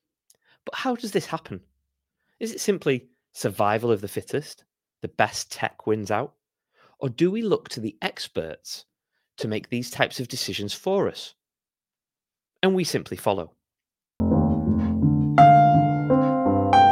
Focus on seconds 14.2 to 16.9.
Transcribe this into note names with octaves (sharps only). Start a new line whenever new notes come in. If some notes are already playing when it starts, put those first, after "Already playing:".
Already playing: F1
D#2
F1
D3
D3 F5
D3
C4
G2
G5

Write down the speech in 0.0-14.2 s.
But how does this happen? Is it simply survival of the fittest? The best tech wins out? Or do we look to the experts to make these types of decisions for us? And we simply follow.